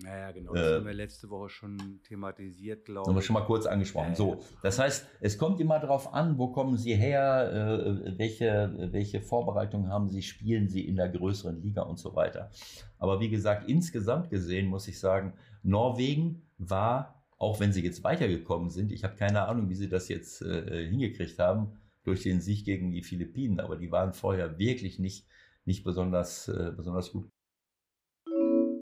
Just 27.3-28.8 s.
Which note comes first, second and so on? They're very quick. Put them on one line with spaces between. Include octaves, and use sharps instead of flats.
E4 C#5 C#4 B3 A4